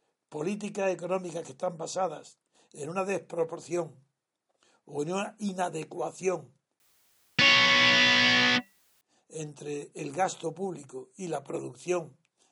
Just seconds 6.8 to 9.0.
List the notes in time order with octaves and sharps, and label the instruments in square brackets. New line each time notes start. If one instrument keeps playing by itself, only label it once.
[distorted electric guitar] B3 C#5